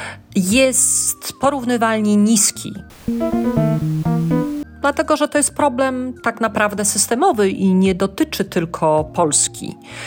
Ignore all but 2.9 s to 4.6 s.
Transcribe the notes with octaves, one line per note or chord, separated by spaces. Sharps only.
A#3
E4
A#3 F4
B3
D#3 A3
D#3
E3 A#3
B3 D4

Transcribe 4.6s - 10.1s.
Dlatego, że to jest problem tak naprawdę systemowy i nie dotyczy tylko Polski.